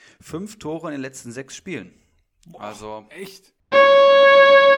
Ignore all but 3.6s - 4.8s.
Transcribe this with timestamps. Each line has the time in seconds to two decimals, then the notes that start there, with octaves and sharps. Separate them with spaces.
3.73 C#5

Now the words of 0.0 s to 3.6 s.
fünf Tore in den letzten sechs Spielen. Boah, also echt?